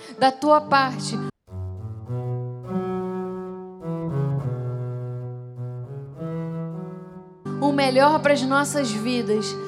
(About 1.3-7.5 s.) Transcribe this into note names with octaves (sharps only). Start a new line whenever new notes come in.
F#2
A2
B2
F#3
E3
C#3
B2
B2
C#3
E3
F#3